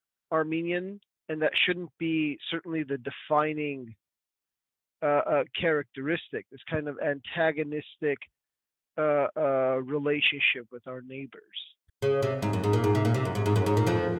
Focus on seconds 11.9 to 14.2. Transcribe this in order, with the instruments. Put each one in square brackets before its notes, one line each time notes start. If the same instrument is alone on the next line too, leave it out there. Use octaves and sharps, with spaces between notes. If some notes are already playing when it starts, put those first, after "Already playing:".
[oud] C#3
C3
G#2
F#2
G#2
A#2
G#2
C3
A#2
C3
F#2
G#2
G#2
F#2
G#2
A#2
F2 F3